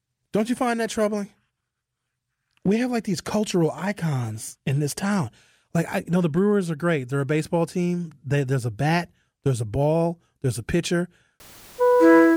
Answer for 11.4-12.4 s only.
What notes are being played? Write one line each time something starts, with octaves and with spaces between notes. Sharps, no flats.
B4
E4